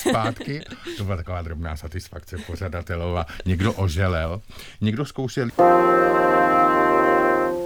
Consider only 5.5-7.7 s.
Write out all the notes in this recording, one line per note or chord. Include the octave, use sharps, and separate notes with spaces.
D#2 F3 C4